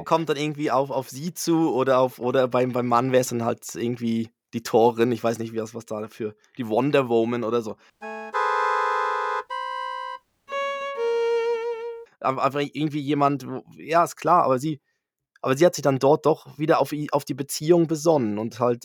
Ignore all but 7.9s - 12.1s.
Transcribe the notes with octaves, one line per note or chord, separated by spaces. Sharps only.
A3 G#5
G#4 A4 B4 C5
C5 B5
C#5
A#4